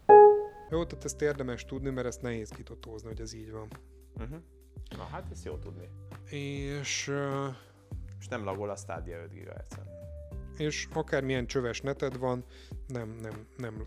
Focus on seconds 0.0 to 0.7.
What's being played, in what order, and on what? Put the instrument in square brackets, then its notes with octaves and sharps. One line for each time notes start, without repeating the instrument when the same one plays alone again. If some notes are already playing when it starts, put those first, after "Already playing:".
[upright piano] G#4 G#5